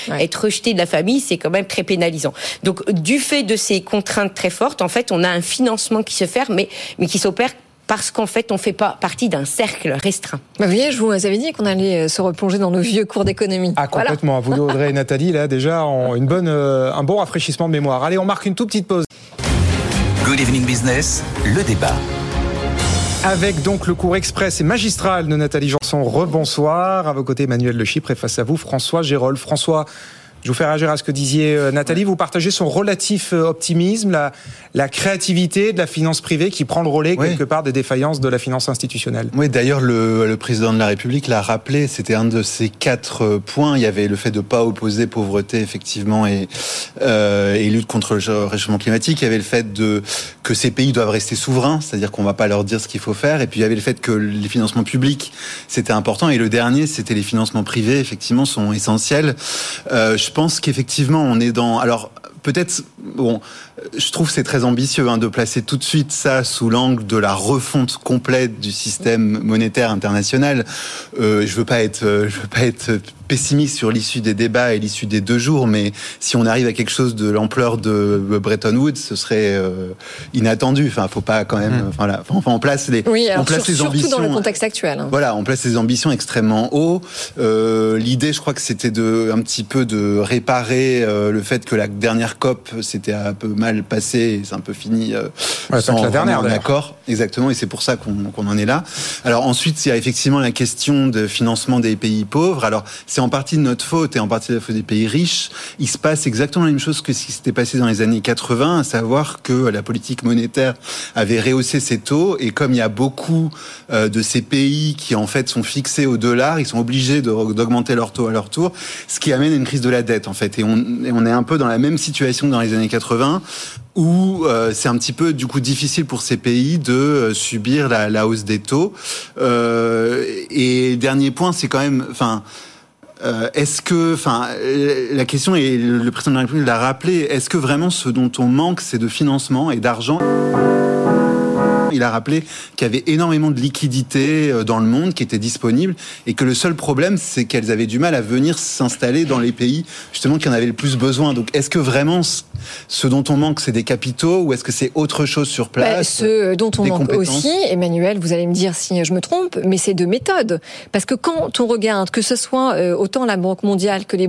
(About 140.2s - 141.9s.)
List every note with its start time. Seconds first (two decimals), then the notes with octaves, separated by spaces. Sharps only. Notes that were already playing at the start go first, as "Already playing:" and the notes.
Already playing: D3 G3 B3 D4 F4
140.54 D3 G3 B3 D4 F4
141.04 C#3 E3 G#3 B3
141.55 C#3 E3 G#3 B3